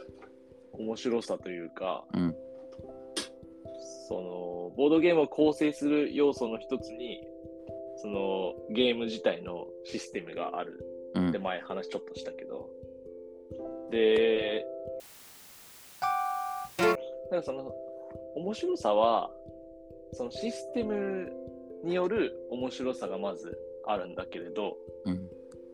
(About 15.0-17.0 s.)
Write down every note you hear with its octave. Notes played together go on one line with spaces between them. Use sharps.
F#5 G5 D6
F#3 A3 F4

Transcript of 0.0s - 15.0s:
面白さというか、うんその、ボードゲームを構成する要素の一つに、その、ゲーム自体のシステムがあるうんって。前話ちょっとしたけど、で、